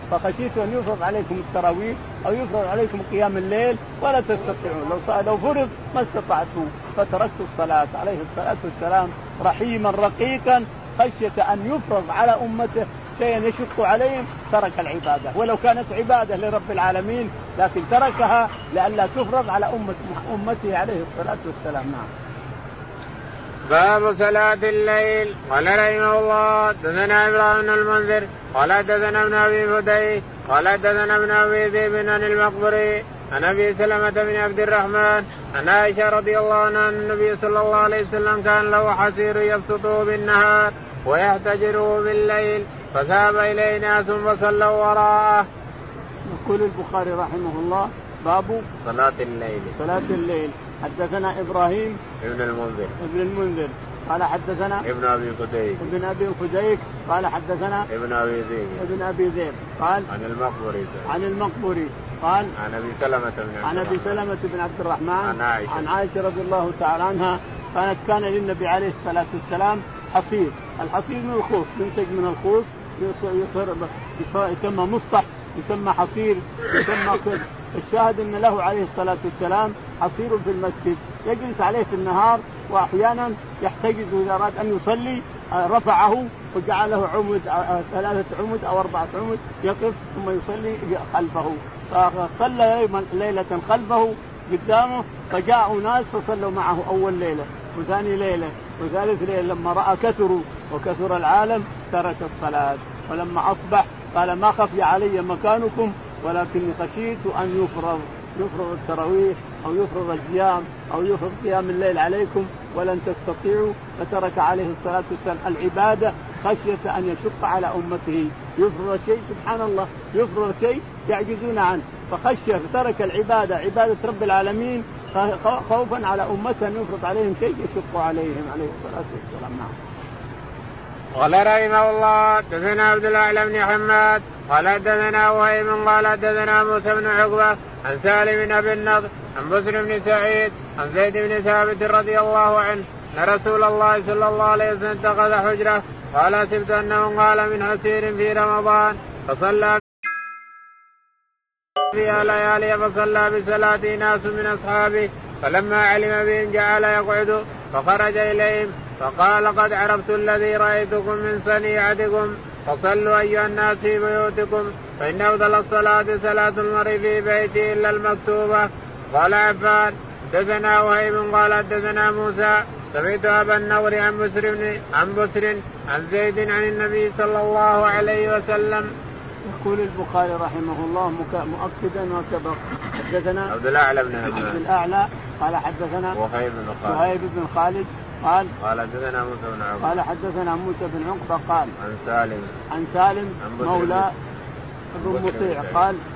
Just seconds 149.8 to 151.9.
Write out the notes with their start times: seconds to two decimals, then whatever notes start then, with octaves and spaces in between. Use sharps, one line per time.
150.03 E6 G#6 C7 D#7
151.76 G#4 C#5 D5 F#5 D6 F#7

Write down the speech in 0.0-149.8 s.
فخشيت أن يفرض عليكم التراويح أو يفرض عليكم قيام الليل ولا تستطيعون. لو لو فرض ما استطعتم. فتركت الصلاة عليه الصلاة والسلام رحيما رقيقا خشية أن يفرض على أمته شيئا يشق عليهم ترك العبادة. ولو كانت عبادة لرب العالمين لكن تركها لئلا تفرض على امه أمته عليه الصلاة والسلام. نعم. باب صلاة الليل. قال رحمه الله دثنا إبراهيم المنذر قال دثنا ابن أبي فدي قال دثنا ابن أبي ذئب عن المقبري عن أبي سلمة بن عبد الرحمن عن عائشة رضي الله عنها أن النبي صلى الله عليه وسلم كان له حسير يبسطه بالنهار ويحتجره بالليل فذهب اليه ناس فصلوا وراءه. يقول البخاري رحمه الله باب صلاة الليل. صلاة الليل. حدثنا إبراهيم ابن المنذر. ابن المنذر. قال حدثنا ابن أبي فديك ابن أبي فديك قال حدثنا ابن أبي ذئب ابن أبي ذئب قال عن المقبري. عن المقبري قال عن أبي سلمة بن عن أبي سلمة بن عبد الرحمن عن عائشة عن عائشة. رضي الله تعالى عنها كانت كان للنبي عليه الصلاة والسلام حصير، الحصير من الخوص ينتج من الخوص يسمى مسطح يسمى حصير يسمى كل الشاهد إن له عليه الصلاة والسلام حصير في المسجد. يجلس عليه في النهار وأحيانا يحتجز إذا أراد أن يصلي رفعه وجعله عمد ثلاثة عمد أو أربعة عمد يقف ثم يصلي خلفه. فصلى ليلة خلفه قدامه فجاءوا ناس فصلوا معه أول ليلة وثاني ليلة وثالث ليلة لما رأى كثروا وكثر العالم ترك الصلاة. ولما أصبح قال ما خفي علي مكانكم ولكني خشيت أن يفرض يفرض التراويح أو يفرض القيام أو يفرض قيام الليل عليكم ولن تستطيعوا. فترك عليه الصلاة والسلام العبادة خشية أن يشق على أمته. يفرض شيء سبحان الله يفرض شيء يعجزون عنه. فخشي فترك العبادة عبادة رب العالمين خوفا على أمته أن يفرض عليهم شيء يشق عليهم عليه الصلاة والسلام. نعم. قال رحمه الله حدثنا عبد الاعلى بن حماد قال حدثنا وهيب قال حدثنا موسى بن عقبة عن سالم بن أبي النضر عن بسر بن سعيد عن زيد بن ثابت رضي الله عنه أن رسول الله صلى الله عليه وسلم اتخذ حجرة قال حسبت أنه قال من حسير في رمضان فصلى